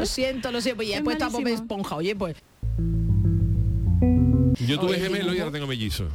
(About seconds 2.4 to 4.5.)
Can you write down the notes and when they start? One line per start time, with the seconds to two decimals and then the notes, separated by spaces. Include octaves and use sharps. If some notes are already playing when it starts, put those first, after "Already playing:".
2.63 A1
2.78 E3
2.94 A1
3.09 G2
3.25 E3
3.40 A1
3.55 A1
3.71 A1
3.86 F2
4.02 B3
4.17 C3
4.33 C3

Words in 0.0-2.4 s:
Lo siento, lo siento, y Es después estamos malísimo. esponja, oye, pues.